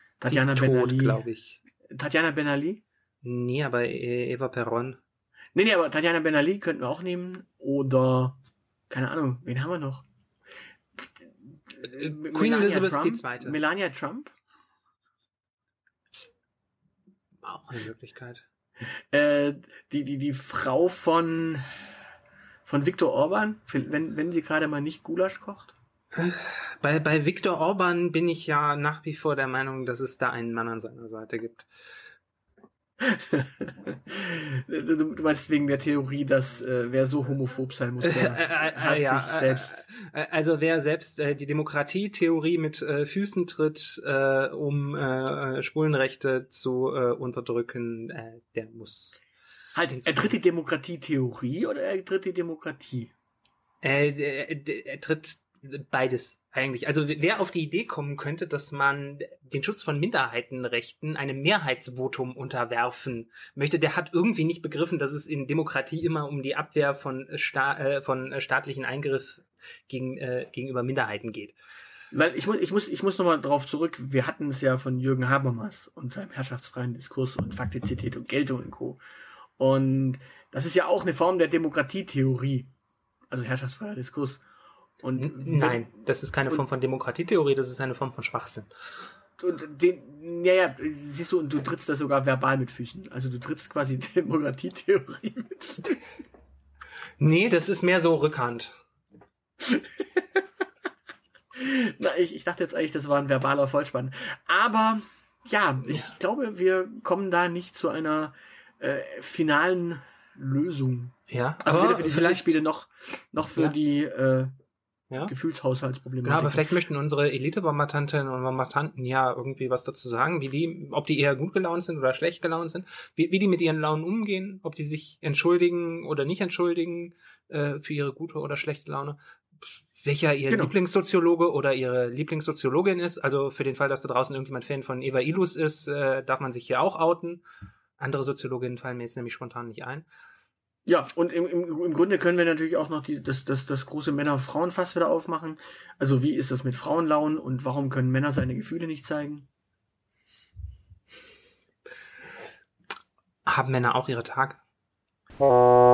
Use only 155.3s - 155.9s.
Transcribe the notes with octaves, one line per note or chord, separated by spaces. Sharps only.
C#3
B2